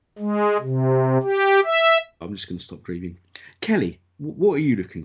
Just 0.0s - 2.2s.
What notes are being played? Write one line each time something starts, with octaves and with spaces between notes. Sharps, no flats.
G#3
C3
G4
E5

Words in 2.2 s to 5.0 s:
I'm just going to stop dreaming. Kelly, what are you looking